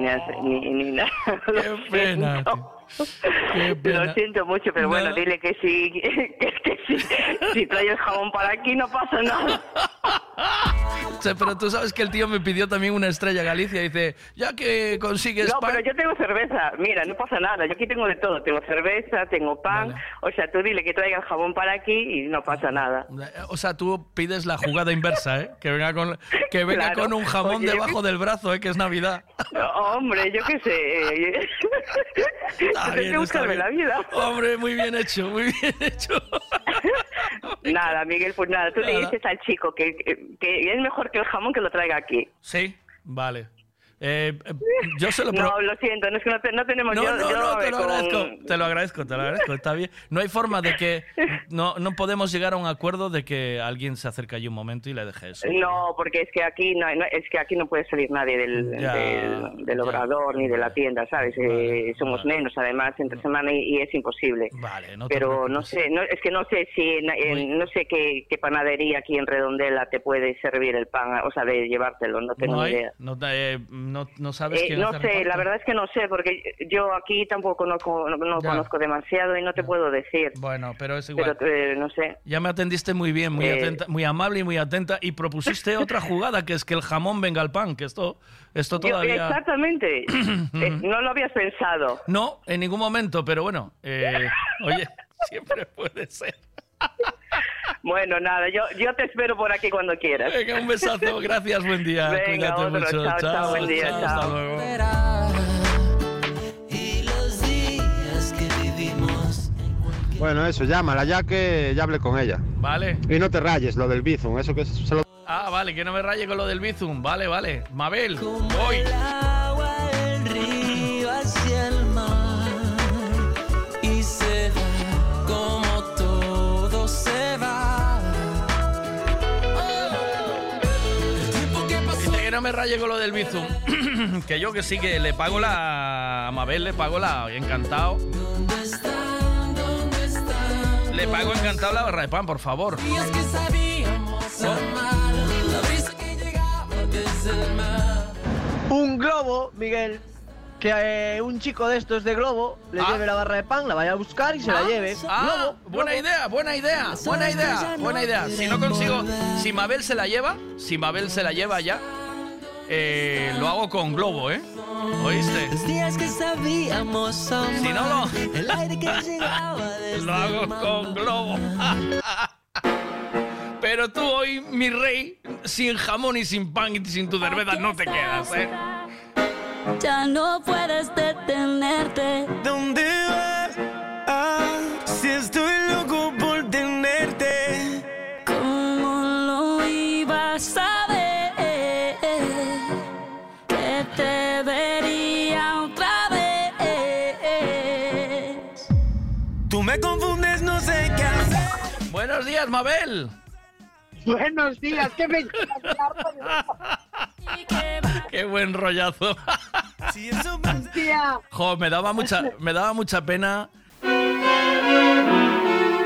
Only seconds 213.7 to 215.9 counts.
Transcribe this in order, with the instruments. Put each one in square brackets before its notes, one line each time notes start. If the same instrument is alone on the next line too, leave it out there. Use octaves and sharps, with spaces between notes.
[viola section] C4 F#4 B4
C4 F4 C5 C#5 F#5 G#5
C#4 B4 C#5 F5
F#3 A3 B3 E4
F4 F#4 A4